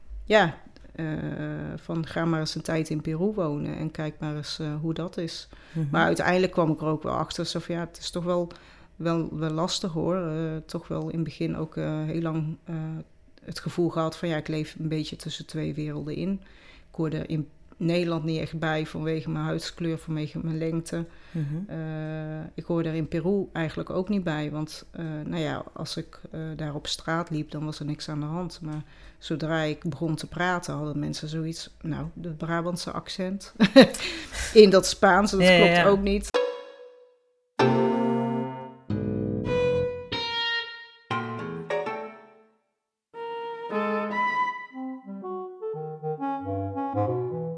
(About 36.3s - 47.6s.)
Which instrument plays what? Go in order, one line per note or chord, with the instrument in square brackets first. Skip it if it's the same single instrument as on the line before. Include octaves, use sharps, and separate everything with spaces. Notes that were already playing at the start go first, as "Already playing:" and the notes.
[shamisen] B4 C#5
[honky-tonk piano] C3 [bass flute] A#3 [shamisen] F4 G4 A4
[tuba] B1 [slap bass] G#2 B2 D3
[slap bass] F1 F#2 [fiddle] B4
[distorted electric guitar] A#4
[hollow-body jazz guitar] A#2 A3 F#4 G5 C6
E2 A3
F#4 G#4 C#5 D5 A#5
A3 A4 G5 A5
[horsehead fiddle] A#4
G#3 A4
B5
[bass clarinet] C4
G3
F#4
A4
D#3
D#3
C#4
G2
C#4
G#2
B2
E3